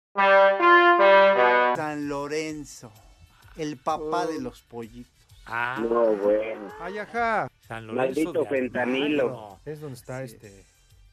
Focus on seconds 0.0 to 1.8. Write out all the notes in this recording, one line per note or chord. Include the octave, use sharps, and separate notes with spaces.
G3
F4
G3
B2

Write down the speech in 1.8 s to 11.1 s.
San Lorenzo. El papá de los pollitos. Ah, No, bueno. Ay, ajá. San Maldito de fentanilo. Es donde está este.